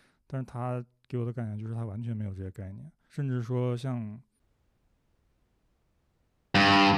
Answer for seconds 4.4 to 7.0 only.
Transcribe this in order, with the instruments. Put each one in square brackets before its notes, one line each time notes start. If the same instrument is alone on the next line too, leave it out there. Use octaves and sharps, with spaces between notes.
[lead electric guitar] G2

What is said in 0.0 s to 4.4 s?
但是他给我的感觉就是他完全没有这些概念，甚至说像